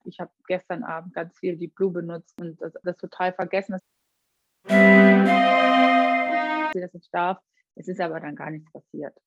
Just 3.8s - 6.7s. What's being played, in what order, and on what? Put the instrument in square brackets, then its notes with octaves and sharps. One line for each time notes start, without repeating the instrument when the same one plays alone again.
[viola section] G3 B3 C4 [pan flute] E5
[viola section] C4 D#5 C6 [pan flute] F5
[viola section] D#4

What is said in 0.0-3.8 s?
ich habe gestern Abend ganz viel die Blue benutzt und das, das total vergessen, dass